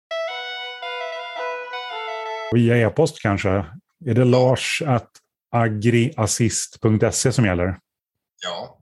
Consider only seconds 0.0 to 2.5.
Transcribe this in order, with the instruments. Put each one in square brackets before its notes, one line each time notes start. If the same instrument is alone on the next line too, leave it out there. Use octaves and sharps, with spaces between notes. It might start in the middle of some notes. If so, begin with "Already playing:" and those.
[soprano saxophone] E5
[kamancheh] B4 [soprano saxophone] F#5
[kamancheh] B4 [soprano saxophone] F5
[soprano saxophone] E5
E5
F5
[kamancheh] B4 [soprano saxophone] E5
[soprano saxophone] F#5
[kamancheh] A4 [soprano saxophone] F5
[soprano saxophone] E5
E5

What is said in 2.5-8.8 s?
via e-post kanske? Är det lars att agriassist.se som gäller? Ja,